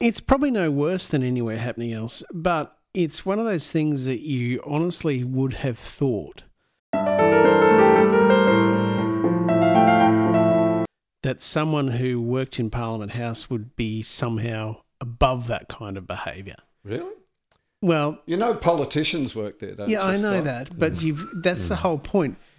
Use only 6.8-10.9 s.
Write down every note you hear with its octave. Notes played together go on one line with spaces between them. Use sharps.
G2 E5
D5
E3 A4
A#4
G2 C5
A4
A3
G4
G3 A4
A#4
G3
C5
A2 C5
A2
A2
F3
A2 E5
F5
A3 G5
F5
A2 G5
F3
E5
A2